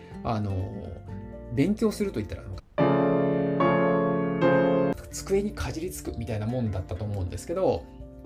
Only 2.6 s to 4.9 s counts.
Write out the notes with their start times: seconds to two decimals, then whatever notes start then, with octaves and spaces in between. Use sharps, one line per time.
2.78 C#3 F3 A3 D5
3.60 C#3 F3 A3 C#5
4.41 C#3 F3 A3 C5